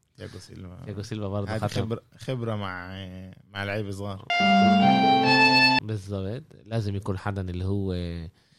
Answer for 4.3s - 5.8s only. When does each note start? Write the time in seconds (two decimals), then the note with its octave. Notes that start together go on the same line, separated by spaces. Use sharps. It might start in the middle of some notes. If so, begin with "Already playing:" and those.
Already playing: F5
4.40 G3
4.61 A2
4.82 C3 G5
5.03 A3
5.24 C3 A5
5.45 C3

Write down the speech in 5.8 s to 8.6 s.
بالضبط. لازم يكون حدا اللي هو آه،